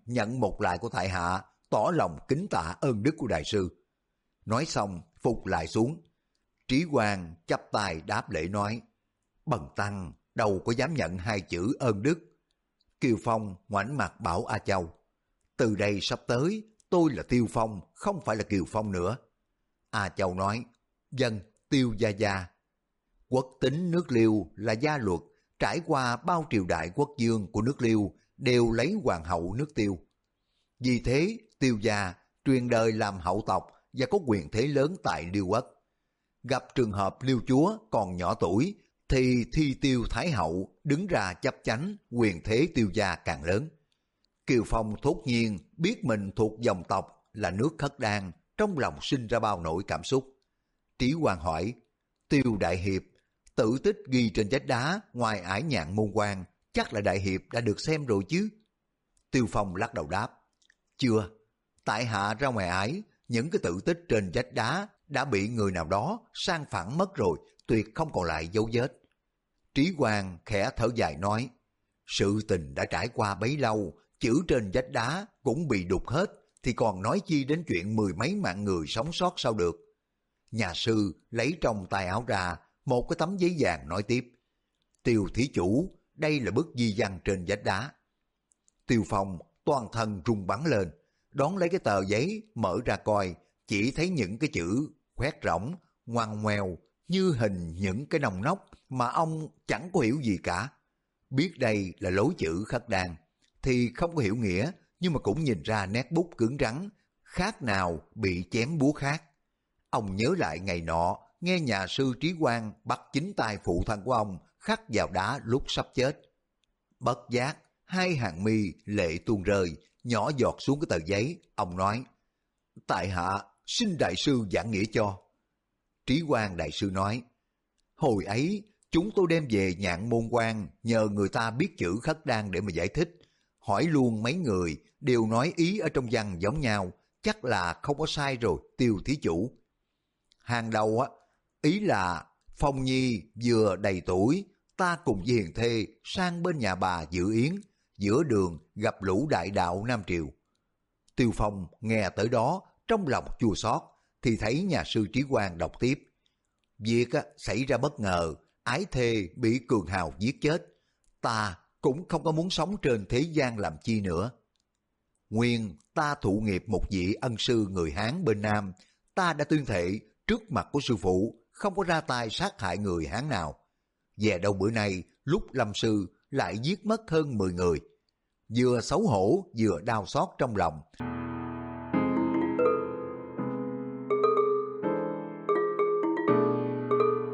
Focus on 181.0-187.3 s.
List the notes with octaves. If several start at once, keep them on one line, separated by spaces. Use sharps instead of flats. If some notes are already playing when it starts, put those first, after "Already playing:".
Already playing: E2 B2 A3
F2 C3 G#3 C4 G#4
E4
E4
F4
B4
A4
C3 G#3 B3
G#4
A4
G#4
E3 G#3 D4 A4 C5
G#4
F4
G#4
E4
F4
B2 A3 D4 G#4
G#4
A4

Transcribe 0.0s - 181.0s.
nhận một lại của tại hạ, tỏ lòng kính tạ ơn đức của đại sư. Nói xong, phục lại xuống. Trí Quang chắp tay đáp lễ nói, Bần Tăng đâu có dám nhận hai chữ ơn đức. Kiều Phong ngoảnh mặt bảo A Châu, từ đây sắp tới tôi là Tiêu Phong, không phải là Kiều Phong nữa. A Châu nói, dân, Tiêu Gia Gia. Quốc tính nước Liêu là gia luật, trải qua bao triều đại quốc dương của nước Liêu đều lấy hoàng hậu nước Tiêu. Vì thế, Tiêu Gia truyền đời làm hậu tộc và có quyền thế lớn tại Liêu Quốc. Gặp trường hợp Liêu Chúa còn nhỏ tuổi thì thi tiêu Thái Hậu đứng ra chấp chánh quyền thế tiêu gia càng lớn. Kiều Phong thốt nhiên biết mình thuộc dòng tộc là nước khất đan, trong lòng sinh ra bao nỗi cảm xúc. Trí Hoàng hỏi, Tiêu Đại Hiệp, tự tích ghi trên vách đá ngoài ải nhạn môn quan, chắc là Đại Hiệp đã được xem rồi chứ? Tiêu Phong lắc đầu đáp, chưa, tại hạ ra ngoài ải, những cái tự tích trên vách đá đã bị người nào đó sang phản mất rồi, tuyệt không còn lại dấu vết. Trí Quang khẽ thở dài nói, sự tình đã trải qua bấy lâu, chữ trên vách đá cũng bị đục hết, thì còn nói chi đến chuyện mười mấy mạng người sống sót sao được. Nhà sư lấy trong tay áo ra một cái tấm giấy vàng nói tiếp, Tiêu thí chủ, đây là bức di văn trên vách đá. Tiêu Phong toàn thân rung bắn lên, đón lấy cái tờ giấy mở ra coi, chỉ thấy những cái chữ khoét rỗng, ngoằn ngoèo như hình những cái nòng nóc mà ông chẳng có hiểu gì cả. Biết đây là lối chữ khắc đàn thì không có hiểu nghĩa, nhưng mà cũng nhìn ra nét bút cứng rắn, khác nào bị chém búa khác. Ông nhớ lại ngày nọ, nghe nhà sư Trí Quang bắt chính tay phụ thân của ông khắc vào đá lúc sắp chết. Bất giác, hai hàng mi lệ tuôn rơi, nhỏ giọt xuống cái tờ giấy, ông nói, Tại hạ, xin đại sư giảng nghĩa cho. Trí Quang đại sư nói, Hồi ấy, chúng tôi đem về nhạn môn quan nhờ người ta biết chữ khất đan để mà giải thích. Hỏi luôn mấy người đều nói ý ở trong văn giống nhau, chắc là không có sai rồi, tiêu thí chủ. Hàng đầu á, ý là Phong Nhi vừa đầy tuổi, ta cùng với hiền thê sang bên nhà bà dự yến, giữa đường gặp lũ đại đạo Nam Triều. Tiêu Phong nghe tới đó, trong lòng chua xót thì thấy nhà sư Trí Quang đọc tiếp. Việc xảy ra bất ngờ, ái thê bị cường hào giết chết. Ta cũng không có muốn sống trên thế gian làm chi nữa. Nguyên, ta thụ nghiệp một vị ân sư người Hán bên Nam, ta đã tuyên thệ trước mặt của sư phụ không có ra tay sát hại người Hán nào. Về đâu bữa nay, lúc lâm sư lại giết mất hơn 10 người. Vừa xấu hổ, vừa đau xót trong lòng,